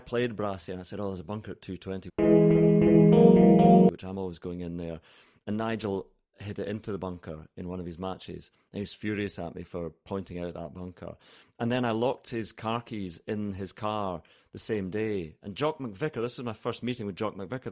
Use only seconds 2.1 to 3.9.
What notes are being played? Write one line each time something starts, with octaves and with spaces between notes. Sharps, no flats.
E3 G#3
E3 G#3
E3 G#3
F#3 A#3
E3 G#3
F#3 A#3